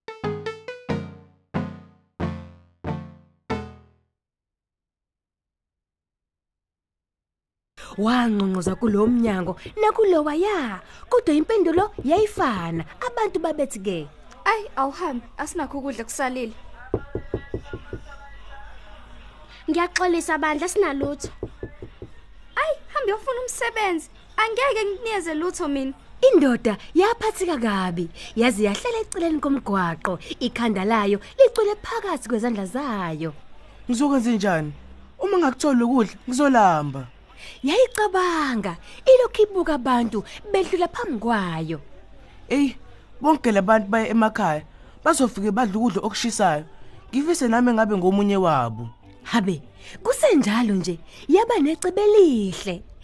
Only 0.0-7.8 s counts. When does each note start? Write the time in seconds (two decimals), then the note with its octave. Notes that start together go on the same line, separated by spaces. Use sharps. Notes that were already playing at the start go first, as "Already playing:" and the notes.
0.08 A4
0.24 G2 D#3 G#3 B3 G#4
0.46 A4
0.68 B4
0.89 F#2 D3 F3 G#3 B3 A#4
1.54 F#2 D3 F3 G#3 B3
2.20 F2 D3 F3 A3
2.84 F2 D3 F3 A3
3.50 E2 B2 G#3 B3 A4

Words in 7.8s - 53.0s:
Wangqongqoza kulomnyango nakulowa ya, kodwa impendulo yayifana. Abantu babethi ke, Ay, awuhambi, asinakho ukudla kusalile. Ngiyaxolisa bandla sinalutho. Ay, hamba uyofuna umsebenzi. Angeke ngikunikeze lutho mina. Indoda yaphathika kabi, yazi yahlala eceleni komgwaqo, ikhanda layo licwele phakathi kwezandla zayo. Ngizokwenza njani? Uma ngakutholi ukudla, ngizolamba. Yayicabanga, ilokhu ibuka abantu bedlula phambi kwayo. Ey, bonke labantu baye emakhaya bazofike badla ukudla okushisayo. Ngivise nami ngabe ngomunye wabo. Habe, kusenjalo nje, yaba necebe lihle.